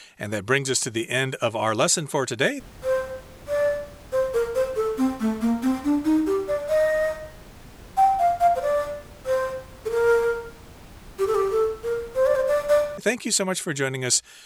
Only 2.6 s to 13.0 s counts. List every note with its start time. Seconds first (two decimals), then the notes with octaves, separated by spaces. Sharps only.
2.84 C5
3.48 D5
4.12 C5
4.34 A#4
4.55 C5
4.76 A4
4.98 C4
5.20 A3
5.41 A#3
5.62 C4
5.84 D4
6.05 D#4
6.27 G4
6.48 D5
6.69 D#5
7.97 G5
8.19 F5
8.40 F5
8.56 C5
8.62 D5
9.26 C5
9.85 A4
9.91 A#4
11.19 G4
11.27 A4
11.35 G4
11.51 A4
11.84 A#4
12.15 C5
12.26 D5
12.35 C5
12.48 D5
12.69 D5